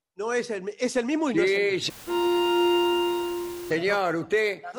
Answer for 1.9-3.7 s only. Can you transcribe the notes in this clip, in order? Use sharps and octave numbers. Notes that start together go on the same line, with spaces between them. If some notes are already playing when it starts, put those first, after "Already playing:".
F4 A#5